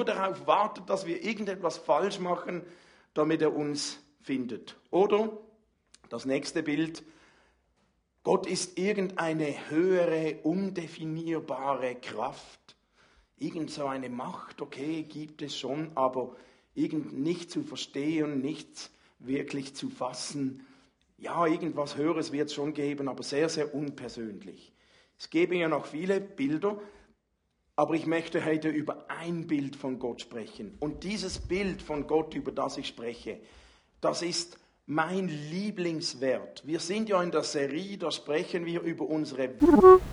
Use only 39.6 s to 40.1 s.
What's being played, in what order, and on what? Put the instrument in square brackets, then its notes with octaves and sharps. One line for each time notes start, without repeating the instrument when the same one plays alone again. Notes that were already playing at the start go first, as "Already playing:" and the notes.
[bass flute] D4
F4
D4
G#3
F#4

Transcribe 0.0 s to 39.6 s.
darauf wartet, dass wir irgendetwas falsch machen, damit er uns findet. Oder das nächste Bild, Gott ist irgendeine höhere, undefinierbare Kraft Irgend so eine Macht, okay, gibt es schon, aber irgend nicht zu verstehen, nichts wirklich zu fassen. Ja, irgendwas Höheres wird es schon geben, aber sehr, sehr unpersönlich. Es gäbe ja noch viele Bilder, aber ich möchte heute über ein Bild von Gott sprechen. Und dieses Bild von Gott, über das ich spreche, das ist mein Lieblingswert. Wir sind ja in der Serie, da sprechen wir über unsere